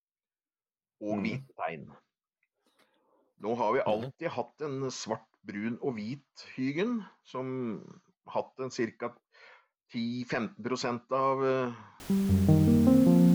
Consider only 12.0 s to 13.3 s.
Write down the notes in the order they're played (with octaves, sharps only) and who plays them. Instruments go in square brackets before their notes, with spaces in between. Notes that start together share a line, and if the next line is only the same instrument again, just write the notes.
[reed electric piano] G3
F#2
D#3
A#3
C4
F3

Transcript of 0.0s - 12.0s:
Og Mhm. hvite tegn. Nå har vi alltid hatt en svart, brun og hvit hygen, som hatt en ca. 10-15 av, eh,